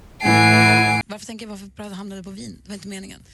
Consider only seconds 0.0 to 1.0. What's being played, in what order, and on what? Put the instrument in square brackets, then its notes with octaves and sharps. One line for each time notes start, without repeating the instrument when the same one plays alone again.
[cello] A2 E3 [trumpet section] F#5 G#5 [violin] C7 D7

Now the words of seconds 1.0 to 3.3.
Varför tänker jag varför hamnade jag på vin? Det var inte meningen.